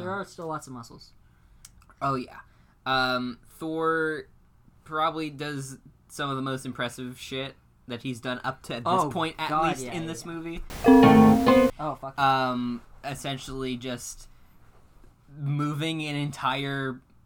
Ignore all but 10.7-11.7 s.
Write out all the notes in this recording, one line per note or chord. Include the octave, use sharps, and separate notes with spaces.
C4 A#4 F5
G#2 D#3 A3
B3 C5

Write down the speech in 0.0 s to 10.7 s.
there are still lots of muscles. Oh yeah. Um, Thor probably does some of the most impressive shit that he's done up to this Oh, point, at God, least yeah, in this yeah. movie.